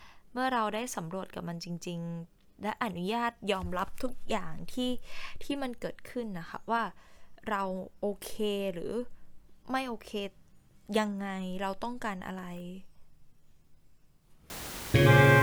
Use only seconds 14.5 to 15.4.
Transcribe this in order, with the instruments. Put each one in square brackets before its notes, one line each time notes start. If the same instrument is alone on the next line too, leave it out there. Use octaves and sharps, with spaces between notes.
[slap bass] A#2 C#3 [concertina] C#5
[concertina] C#4 C5 D6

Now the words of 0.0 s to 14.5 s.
เมื่อเราได้สำรวจกับมันจริงๆ และอนุญาตยอมรับทุกอย่างที่ที่มันเกิดขึ้นนะคะว่าเราโอเคหรือไม่โอเคยังไงเราต้องการอะไร